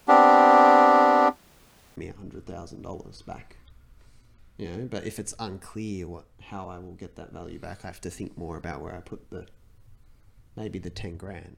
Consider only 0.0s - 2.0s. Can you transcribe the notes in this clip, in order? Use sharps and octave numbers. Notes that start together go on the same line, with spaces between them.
B3 C4 D4 G4